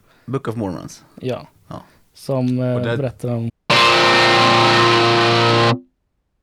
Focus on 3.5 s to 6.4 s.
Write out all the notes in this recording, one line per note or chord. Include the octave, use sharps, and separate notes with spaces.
A#2 C4